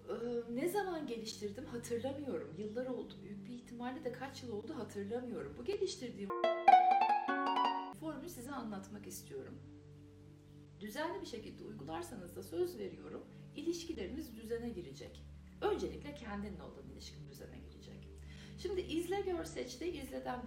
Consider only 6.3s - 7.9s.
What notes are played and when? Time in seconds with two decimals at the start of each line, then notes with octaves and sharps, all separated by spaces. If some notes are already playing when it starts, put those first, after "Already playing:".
Already playing: F4 A#4
6.44 E5
6.68 G5
6.72 F#5
6.91 G5
7.01 A5
7.09 G#5
7.28 C#4 F#4
7.46 A#5
7.56 B5
7.65 A#5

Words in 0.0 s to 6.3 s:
e, ne zaman geliştirdim hatırlamıyorum. Yıllar oldu. Büyük bir ihtimalle de kaç yıl oldu hatırlamıyorum. Bu geliştirdiğim